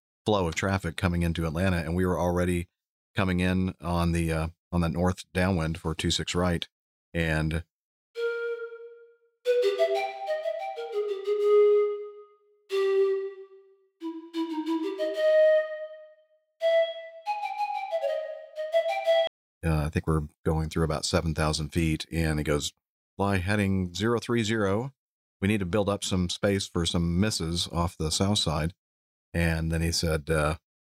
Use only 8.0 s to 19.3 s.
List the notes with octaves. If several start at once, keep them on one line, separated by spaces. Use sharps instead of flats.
A#4
B4
G4
E5
G5
D#5
E5
G5
A#4
G#4
G4
G#4
G#4
G4
E4
E4
D#4
E4
G4
D#5
D#5
E5
G#5
G5
G#5
G5
E5
C#5
D#5
D#5
E5
G5
E5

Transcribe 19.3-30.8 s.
uh, i think we're going through about 7000 feet and he goes fly heading 030 we need to build up some space for some misses off the south side and then he said uh